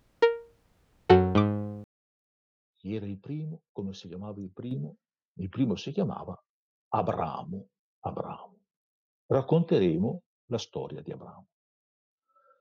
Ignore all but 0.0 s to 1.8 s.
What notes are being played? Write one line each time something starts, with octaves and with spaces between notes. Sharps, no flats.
A#4
F#2 F#4 A4
G#2 D6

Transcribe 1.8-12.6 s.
Chi era il primo? Come si chiamava il primo? Il primo si chiamava Abramo. Abramo. Racconteremo la storia di Abramo.